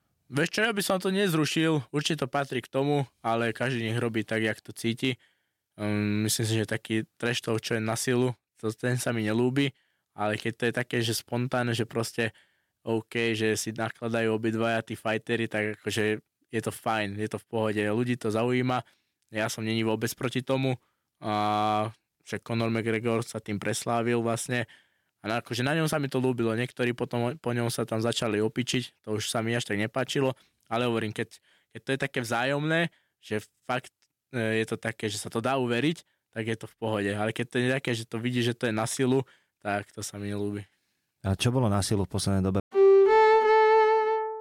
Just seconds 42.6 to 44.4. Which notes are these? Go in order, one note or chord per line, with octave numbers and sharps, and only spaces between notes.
G4
A4
A4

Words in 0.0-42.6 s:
Vieš čo, ja by som to nezrušil, určite to patrí k tomu, ale každý nech robí tak, jak to cíti. Um, myslím si, že taký trash talk, čo je na silu, to, ten sa mi nelúbi, ale keď to je také, že spontánne, že proste OK, že si nakladajú obidvaja tí fightery, tak akože je to fajn, je to v pohode, ľudí to zaujíma, ja som není vôbec proti tomu. A však Conor McGregor sa tým preslávil vlastne. A akože na ňom sa mi to ľúbilo, niektorí potom po ňom sa tam začali opičiť, to už sa mi až tak nepáčilo, ale hovorím, keď, keď to je také vzájomné, že fakt e, je to také, že sa to dá uveriť, tak je to v pohode, ale keď to je také, že to vidí, že to je na silu, tak to sa mi nelúbi. A čo bolo na silu v poslednej dobe